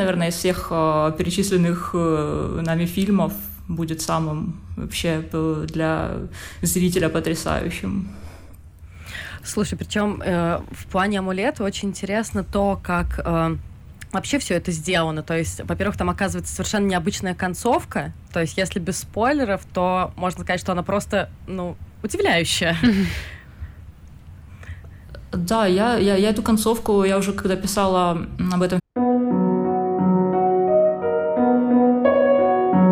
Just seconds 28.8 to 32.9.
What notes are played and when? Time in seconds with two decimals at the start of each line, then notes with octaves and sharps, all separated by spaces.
28.96 B3
29.31 F#3
29.64 F#4
29.98 F#3
30.33 F#4
30.67 D#5
31.02 A#4
31.36 B3
31.70 B3
32.05 C#5
32.39 F#4
32.73 F#3